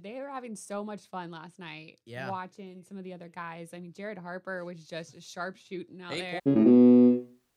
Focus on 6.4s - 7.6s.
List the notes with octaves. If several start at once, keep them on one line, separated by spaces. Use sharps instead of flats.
C#3
A2
B2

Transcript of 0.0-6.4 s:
They were having so much fun last night. Yeah. Watching some of the other guys. I mean, Jared Harper was just sharp shooting out Eight there.